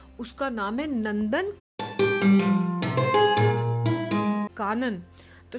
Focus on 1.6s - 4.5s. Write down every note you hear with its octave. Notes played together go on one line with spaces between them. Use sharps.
A5
G4
G3
F3
C3
C5
G#4
A#2
E4
G#3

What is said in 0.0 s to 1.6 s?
उसका नाम है नंदन